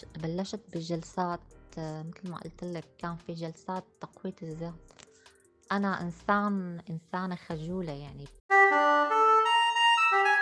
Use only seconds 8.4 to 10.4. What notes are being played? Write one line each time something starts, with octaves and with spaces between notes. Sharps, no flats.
G4
D4
A4
A#5
A#5
E6
G4
G#5